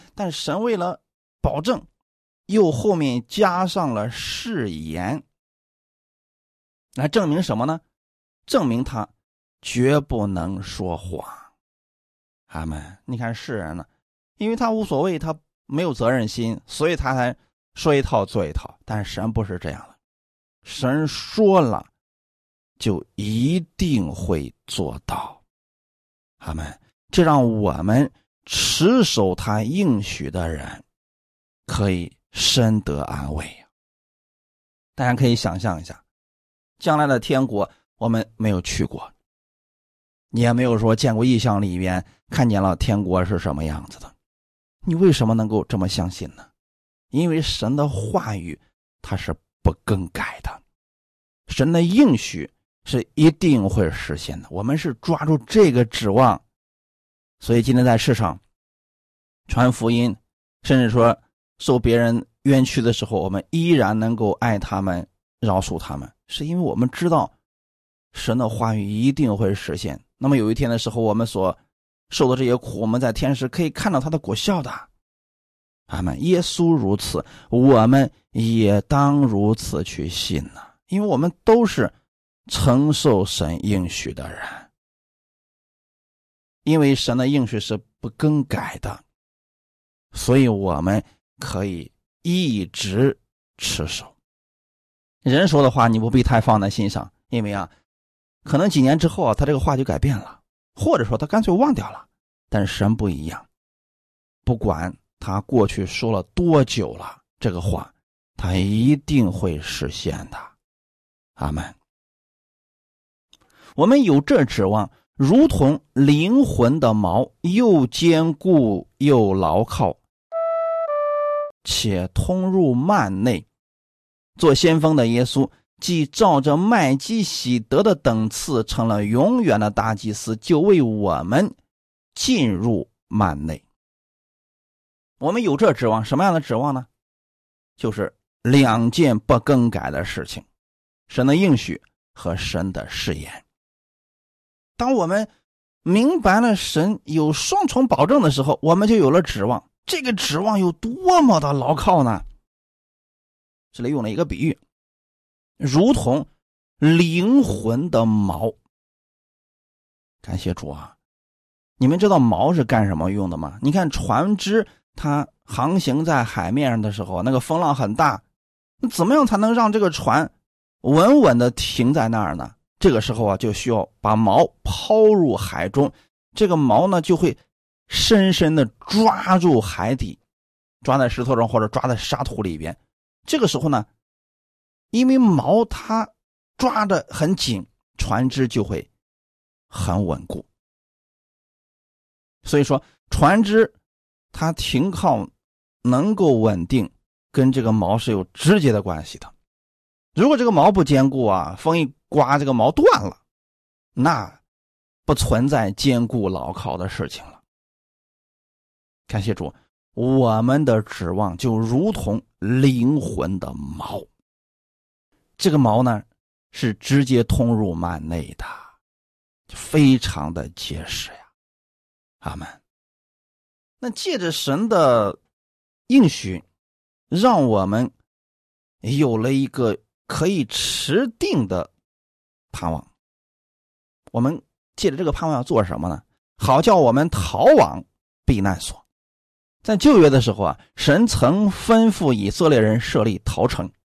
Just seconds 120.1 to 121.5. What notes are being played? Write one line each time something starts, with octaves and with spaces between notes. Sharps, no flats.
E5
D5